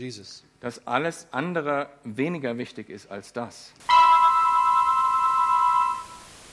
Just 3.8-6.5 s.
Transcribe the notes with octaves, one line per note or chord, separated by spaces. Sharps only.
B5 C6 E6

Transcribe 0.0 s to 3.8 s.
Jesus. Dass alles andere weniger wichtig ist als das.